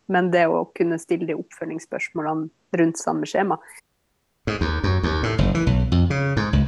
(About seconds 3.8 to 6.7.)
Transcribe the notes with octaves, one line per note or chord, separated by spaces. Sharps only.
G#2
D#2
F#2
D#2
A2
F#1
E3
B1
F2
C#3
G#2
C#2